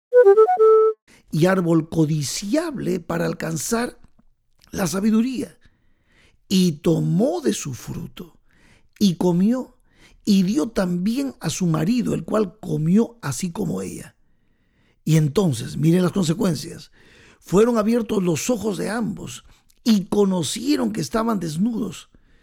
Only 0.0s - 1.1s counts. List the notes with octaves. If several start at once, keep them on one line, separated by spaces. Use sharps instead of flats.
B4
G4
A4
F#5
A4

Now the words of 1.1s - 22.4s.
y árbol codiciable para alcanzar la sabiduría. Y tomó de su fruto y comió y dio también a su marido, el cual comió así como ella. Y entonces, miren las consecuencias, fueron abiertos los ojos de ambos y conocieron que estaban desnudos.